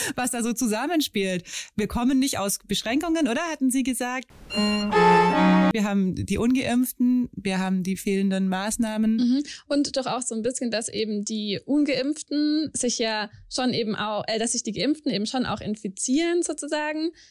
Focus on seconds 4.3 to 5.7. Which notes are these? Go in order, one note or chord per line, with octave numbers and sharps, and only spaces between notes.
G#3 F6
F3 G#4 A4 A5
F#3 C#4 D#4